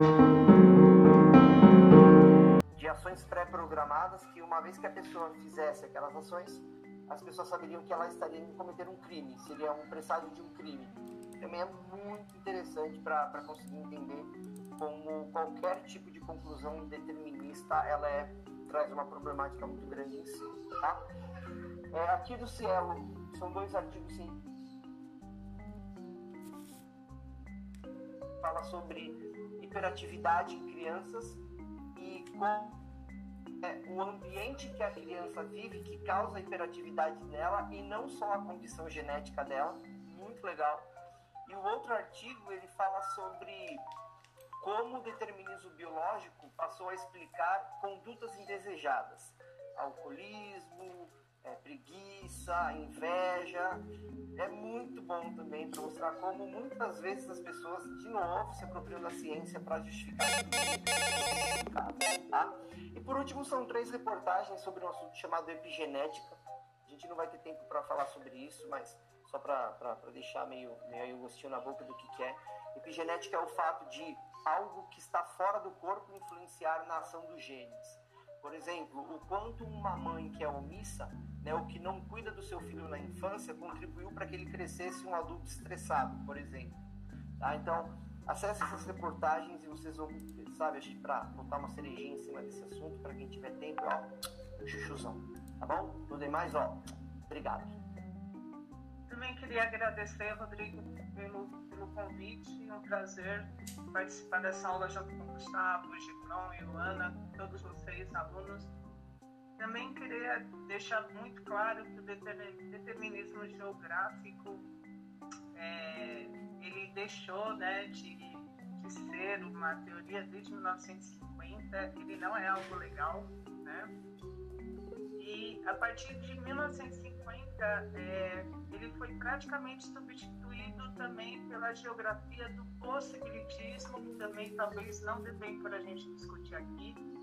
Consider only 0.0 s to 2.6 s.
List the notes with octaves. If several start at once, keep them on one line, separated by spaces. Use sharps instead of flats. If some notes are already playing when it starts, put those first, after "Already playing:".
Already playing: D#3
C4
F#3
D#3
D#3
C4
F#3
D#3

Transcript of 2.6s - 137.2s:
de ações pré-programadas que uma vez que a pessoa fizesse aquelas ações, as pessoas saberiam que ela estaria em cometer um crime, seria um presságio de um crime. Também é muito interessante para conseguir entender como qualquer tipo de conclusão determinista ela é, traz uma problemática muito grande em si. Tá? É, aqui do Cielo, são dois artigos sim. Fala sobre hiperatividade em crianças e como é, o ambiente que a criança vive que causa a hiperatividade dela e não só a condição genética dela. Muito legal. E o outro artigo ele fala sobre como o determinismo biológico passou a explicar condutas indesejadas, alcoolismo, é, preguiça, inveja. É muito bom também para mostrar como muitas vezes as pessoas, de novo, se apropriam da ciência para justificar. Tá? E por último, são três reportagens sobre um assunto chamado epigenética. A gente não vai ter tempo para falar sobre isso, mas só para deixar meio, meio gostinho na boca do que, que é. Epigenética é o fato de algo que está fora do corpo influenciar na ação dos genes. Por exemplo, o quanto uma mãe que é omissa, né, ou que não cuida do seu filho na infância, contribuiu para que ele crescesse um adulto estressado, por exemplo. Tá? Então, acesse essas reportagens e vocês vão, sabe, acho que para botar uma cerejinha em cima desse assunto, para quem tiver tempo, ó, chuchuzão. Tá bom? Tudo demais, ó, obrigado. Também queria agradecer, Rodrigo, pelo, pelo convite. É um prazer participar dessa aula junto com o Gustavo, Gibron e Luana, todos vocês, alunos. Também queria deixar muito claro que o determinismo geográfico é, ele deixou né, de, de ser uma teoria desde 1950, ele não é algo legal, né? E a partir de 1950, é, ele foi praticamente substituído também pela geografia do possibilitismo, que também talvez não dê bem para a gente discutir aqui.